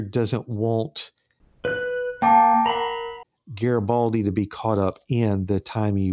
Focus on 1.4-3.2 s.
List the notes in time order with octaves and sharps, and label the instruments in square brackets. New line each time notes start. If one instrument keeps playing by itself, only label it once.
[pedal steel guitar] B4 F#6
[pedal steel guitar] A#3 [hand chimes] G5 A5 D6
[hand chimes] A#4 F#5 [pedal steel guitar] A#5 B5